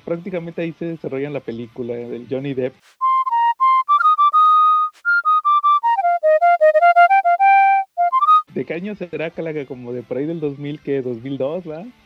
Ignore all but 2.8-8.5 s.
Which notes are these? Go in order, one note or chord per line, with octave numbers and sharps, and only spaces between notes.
C6
C6
A#5
C6
D6
F6
D#6
D6
D#6
F6
D#6
D6
D6
A#5
G5
F5
D#5
F5
D#5
D#5
F5
F5
G5
F5
G5
F5
C6
D6
D#6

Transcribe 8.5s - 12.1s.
¿De qué año será, Calaga? Como de por ahí del 2000, que 2002, ¿va?